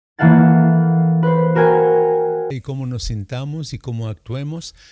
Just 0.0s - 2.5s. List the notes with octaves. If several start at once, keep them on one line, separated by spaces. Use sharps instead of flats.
E3 A#3 A4 F5 F#5 A6
B4 C5
F#4 A#4 G5 G#5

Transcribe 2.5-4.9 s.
y cómo nos sintamos y cómo actuemos,